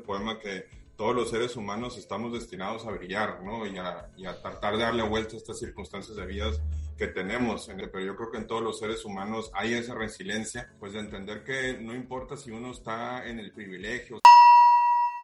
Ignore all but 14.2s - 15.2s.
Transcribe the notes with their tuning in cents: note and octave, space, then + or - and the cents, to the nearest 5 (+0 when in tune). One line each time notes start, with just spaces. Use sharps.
B5 -45